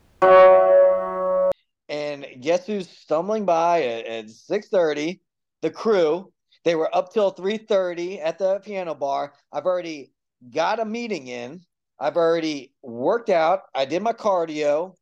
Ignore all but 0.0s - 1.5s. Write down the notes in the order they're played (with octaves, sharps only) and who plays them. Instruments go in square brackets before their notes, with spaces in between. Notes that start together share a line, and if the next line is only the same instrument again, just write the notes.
[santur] F#3 E5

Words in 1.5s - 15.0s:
and guess who's stumbling by at, at 6:30? The crew. They were up till 3:30 at the piano bar. I've already got a meeting in. I've already worked out. I did my cardio.